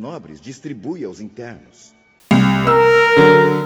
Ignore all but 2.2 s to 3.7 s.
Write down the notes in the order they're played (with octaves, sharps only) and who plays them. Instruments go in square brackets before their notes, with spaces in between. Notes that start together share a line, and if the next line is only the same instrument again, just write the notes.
[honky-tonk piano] C2
[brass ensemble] A#4 [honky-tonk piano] E6
[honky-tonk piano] D3 F#3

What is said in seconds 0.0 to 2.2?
nobres distribui aos internos.